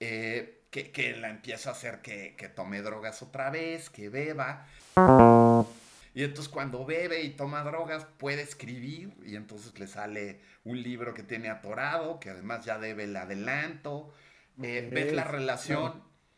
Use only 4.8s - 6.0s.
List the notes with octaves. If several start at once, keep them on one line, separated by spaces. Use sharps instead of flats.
F#3
C3
A#2